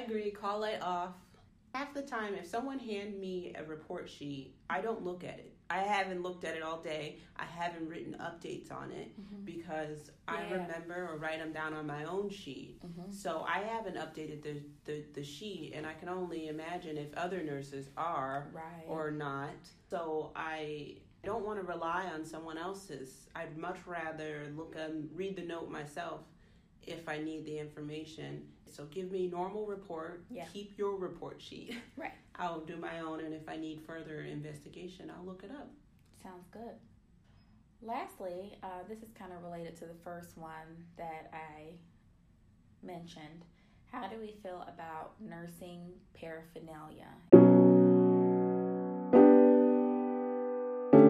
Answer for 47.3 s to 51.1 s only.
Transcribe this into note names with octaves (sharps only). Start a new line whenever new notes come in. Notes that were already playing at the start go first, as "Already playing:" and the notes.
B2 F#3 C#4
B3 D4 G4
D3 A3 C#4 G4